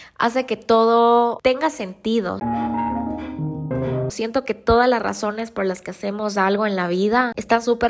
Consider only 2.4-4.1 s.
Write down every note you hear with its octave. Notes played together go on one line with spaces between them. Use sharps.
A#2 G#5
D#4 F5
G#5
D#4 A#5
G#5
C4
F5
D#4 D#5
C4
D#3
D#3
C3 C5
C5
C3
D#5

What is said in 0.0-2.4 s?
hace que todo tenga sentido.